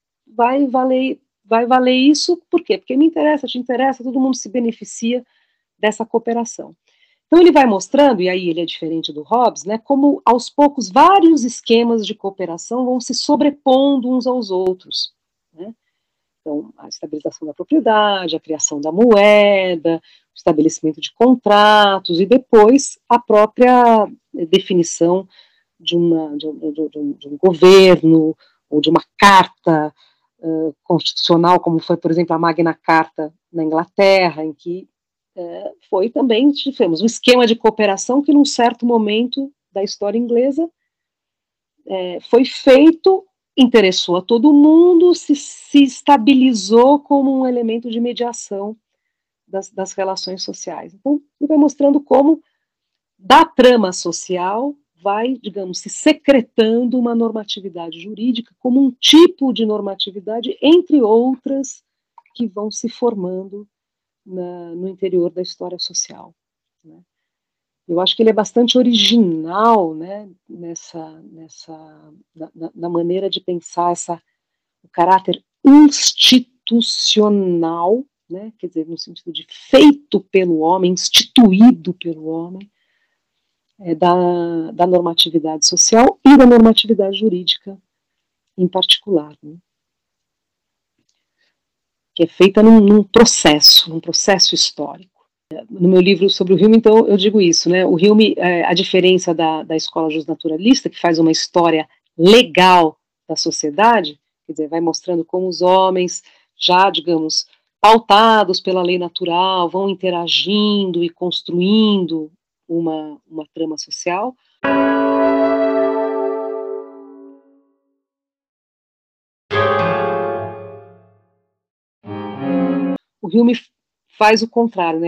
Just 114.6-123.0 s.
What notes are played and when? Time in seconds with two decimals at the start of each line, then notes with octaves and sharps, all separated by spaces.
114.64 C#4 G4 A4 B4 C#5 E5
119.51 G#2 A3 G4 G#4 C#5 G5
119.79 F3
122.05 G#2 G4
122.37 C#3 F3 F#3 C4 C#4 G#4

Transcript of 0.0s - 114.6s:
vai valer, vai valer isso, por quê? Porque me interessa, te interessa, todo mundo se beneficia dessa cooperação. Então ele vai mostrando, e aí ele é diferente do Hobbes, né, como aos poucos vários esquemas de cooperação vão se sobrepondo uns aos outros. Né? Então, a estabilização da propriedade, a criação da moeda, o estabelecimento de contratos e depois a própria definição de, uma, de, um, de, de um governo ou de uma carta uh, constitucional, como foi, por exemplo, a Magna Carta na Inglaterra, em que uh, foi também, tivemos um esquema de cooperação que, num certo momento da história inglesa, foi feito, interessou a todo mundo, se, se estabilizou como um elemento de mediação das, das relações sociais. Então, ele vai mostrando como, da trama social, vai, digamos, se secretando uma normatividade jurídica como um tipo de normatividade, entre outras, que vão se formando na, no interior da história social. Né? Eu acho que ele é bastante original né, nessa, nessa, na, na maneira de pensar essa, o caráter institucional, né, quer dizer, no sentido de feito pelo homem, instituído pelo homem, é, da, da normatividade social e da normatividade jurídica em particular, né? que é feita num, num processo, num processo histórico. No meu livro sobre o Hume, então eu digo isso, né? O Hume, é, a diferença da, da escola justnaturalista, que faz uma história legal da sociedade, quer dizer, vai mostrando como os homens, já, digamos, pautados pela lei natural, vão interagindo e construindo uma, uma trama social.